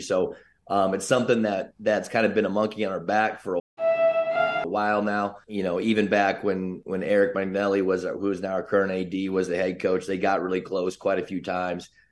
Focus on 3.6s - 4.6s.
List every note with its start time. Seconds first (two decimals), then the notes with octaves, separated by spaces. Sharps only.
3.79 E5
4.32 F5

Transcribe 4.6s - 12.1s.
while now. You know, even back when when Eric Magnelli was who is now our current AD was the head coach, they got really close quite a few times.